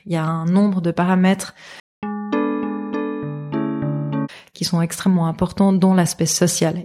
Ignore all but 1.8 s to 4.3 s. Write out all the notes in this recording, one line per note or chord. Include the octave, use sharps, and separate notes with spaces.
G#3
B3 D4 A4
G#3
B3 D4 A4
D3
A3 C#4 E4 G#4
D3
A3 C#4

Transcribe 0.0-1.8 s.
Il y a un nombre de paramètres